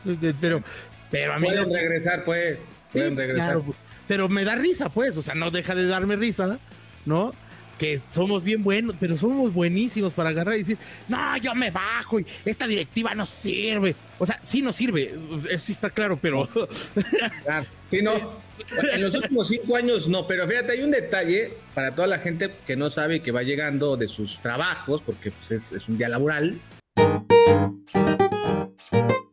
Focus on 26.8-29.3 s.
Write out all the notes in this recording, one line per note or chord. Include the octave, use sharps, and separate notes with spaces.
G2 D#3 G#3 A#4
A#4
G2 D#3 G#3
F2 D#3 G3 G4
D#4
G4
G#4
F2 D#3 G3
A#2 G3 A#4
C5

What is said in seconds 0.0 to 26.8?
pero, pero a mí pueden regresar, pues, pueden regresar. Pues, pero me da risa, pues, o sea, no deja de darme risa, ¿no? Que somos bien buenos, pero somos buenísimos para agarrar y decir, no, yo me bajo y esta directiva no sirve. O sea, sí nos sirve, eso sí está claro, pero... Claro, sí, no. En los últimos cinco años no, pero fíjate, hay un detalle para toda la gente que no sabe que va llegando de sus trabajos, porque pues, es, un día laboral,